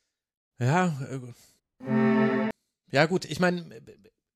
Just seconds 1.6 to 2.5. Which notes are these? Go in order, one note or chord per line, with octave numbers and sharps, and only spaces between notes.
C3 A3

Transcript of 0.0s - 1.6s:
Ja, äh,